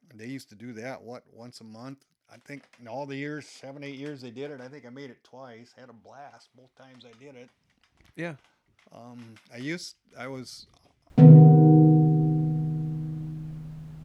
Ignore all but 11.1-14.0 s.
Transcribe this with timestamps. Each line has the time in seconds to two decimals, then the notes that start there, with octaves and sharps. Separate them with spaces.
11.18 C3 D#3 B3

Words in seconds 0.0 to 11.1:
They used to do that what once a month. I think in all the years, seven, eight years they did it. I think I made it twice. Had a blast both times I did it. Yeah. Um, I used I was